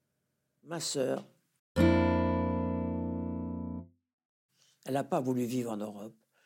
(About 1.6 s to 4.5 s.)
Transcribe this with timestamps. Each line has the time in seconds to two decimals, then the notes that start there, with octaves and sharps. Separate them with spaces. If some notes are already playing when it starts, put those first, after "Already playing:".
1.76 F2 A#3 D4 E4